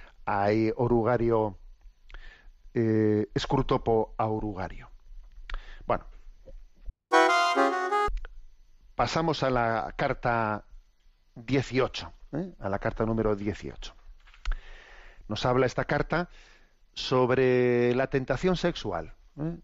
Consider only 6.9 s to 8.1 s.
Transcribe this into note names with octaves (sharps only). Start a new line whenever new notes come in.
E4 F#4 B4 G5 C#6
F5 C6 D#6 F6
C#4 F4 G4 G#4
F#4
G#4